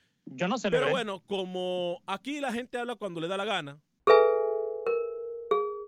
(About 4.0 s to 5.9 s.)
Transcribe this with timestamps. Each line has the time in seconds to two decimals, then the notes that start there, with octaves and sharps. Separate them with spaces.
4.07 G#4 A4 B4 E5 G#5
4.87 A#4
5.51 G#4